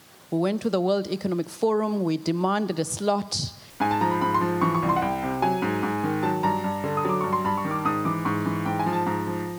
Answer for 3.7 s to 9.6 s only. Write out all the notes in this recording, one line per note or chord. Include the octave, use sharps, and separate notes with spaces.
G#2 G#5
A5
F3 A#5
B5
G#2 B5
C6
F3
E3 C#6
C#6
C2
C6
F#5
C2 G5
C3
F#3 G#5
G#2
G#2
D#3
F#3 A5
G2 A#5
G2
D3
D#6
F#3 D6
G2 C#6
C6
G2 B5
C#6
D#3
D6
G#2 D#6
E3 D6
G#2 C#6
E3
G#2 G5
G#5
F3
A5
G#2 A#5
F3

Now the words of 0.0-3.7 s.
We went to the World Economic Forum, we demanded a slot